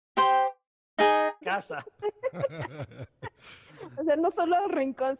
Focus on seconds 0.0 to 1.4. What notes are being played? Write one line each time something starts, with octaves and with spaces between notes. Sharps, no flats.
G4 C5 G5 C6
D#4 G#4 D#5 G#5